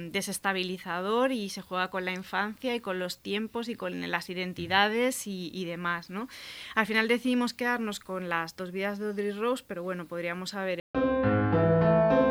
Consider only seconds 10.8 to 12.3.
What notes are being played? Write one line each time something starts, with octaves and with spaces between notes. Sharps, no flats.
C4
G#2
E3
A3
C4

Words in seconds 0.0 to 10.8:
desestabilizador y se juega con la infancia y con los tiempos y con las identidades y, y demás, ¿no? Al final decidimos quedarnos con las dos vidas de Audrey Rose, pero bueno, podríamos haber